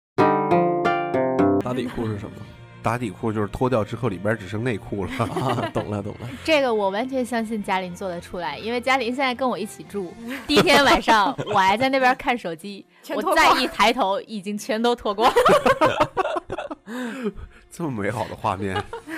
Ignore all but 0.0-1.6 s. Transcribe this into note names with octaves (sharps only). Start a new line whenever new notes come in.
D3 G3 D#4
F3
D5 F5 G5
C3
G2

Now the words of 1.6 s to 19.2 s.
打底裤是什么？打底裤就是脱掉之后里边只剩内裤了。啊， 懂了懂了。这个我完全相信嘉玲做得出来，因为嘉玲现在跟我一起住。第一天晚上我还在那边看手机， 我再一抬头，已经全都脱光。这么美好的画面，